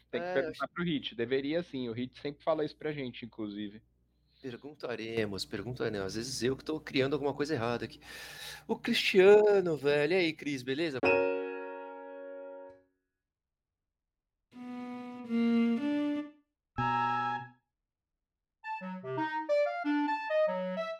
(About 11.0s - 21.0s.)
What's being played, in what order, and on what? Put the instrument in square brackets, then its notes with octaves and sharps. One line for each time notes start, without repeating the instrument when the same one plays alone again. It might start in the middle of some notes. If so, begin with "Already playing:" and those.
[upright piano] C#4 F#4 A#4 D#7 E7
[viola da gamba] B3
A#3
D4
[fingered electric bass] B2 [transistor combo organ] G#5 [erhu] A#5 [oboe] E6
[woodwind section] A5
F#3
C3
D#4
D5
F5
D4
A5
D#5
F#3
E5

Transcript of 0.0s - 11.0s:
Tem que é, perguntar acho... pro Hit. Deveria sim. O Hit sempre fala isso pra gente, inclusive. Perguntaremos, perguntaremos. Às vezes eu que estou criando alguma coisa errada aqui. O Cristiano, velho. E aí, Cris, beleza?